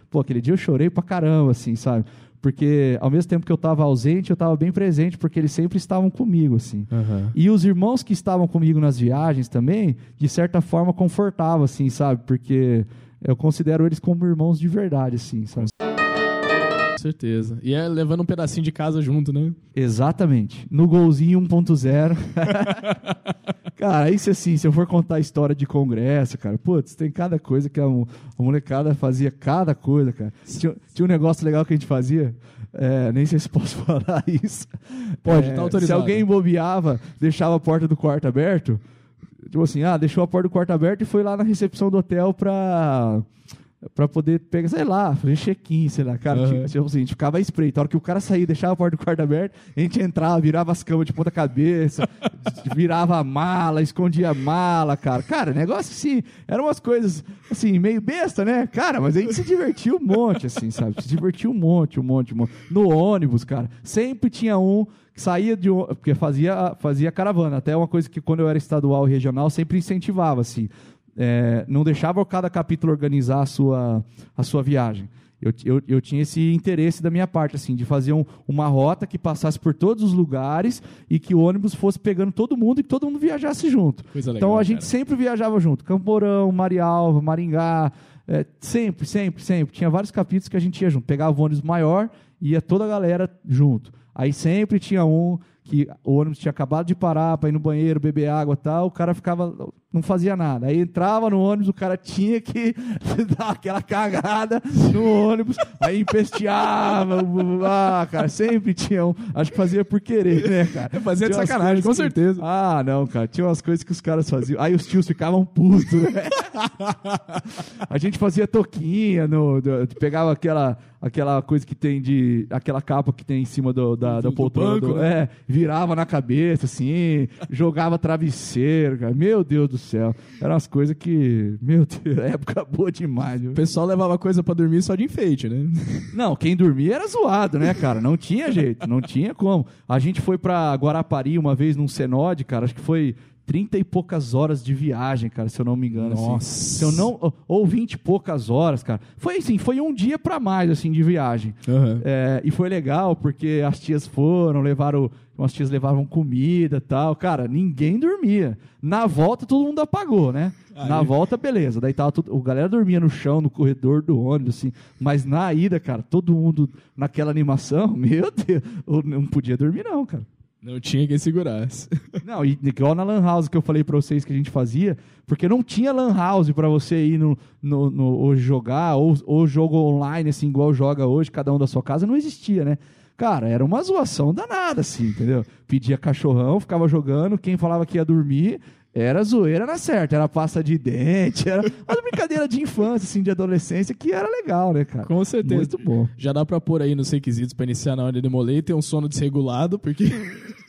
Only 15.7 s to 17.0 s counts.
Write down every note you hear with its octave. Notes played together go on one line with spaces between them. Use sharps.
D3 F#3 A3
D#5
D3 F#3 A3 D#5
D5
C3 D#3 G3 D#5
D#5
E5
D#5